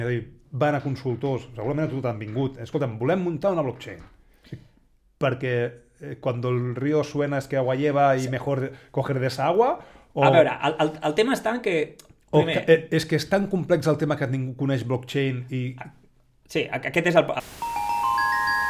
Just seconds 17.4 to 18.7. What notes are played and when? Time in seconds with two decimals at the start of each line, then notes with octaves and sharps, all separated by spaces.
17.62 A#5
17.76 G#5
17.89 A#5
18.03 C6
18.18 G#6
18.32 A#6
18.47 G#6